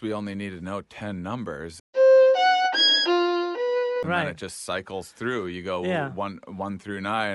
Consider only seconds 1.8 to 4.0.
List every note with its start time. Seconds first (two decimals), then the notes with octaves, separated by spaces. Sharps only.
1.94 C5
2.34 F#5
2.72 G#6
3.06 F4
3.55 B4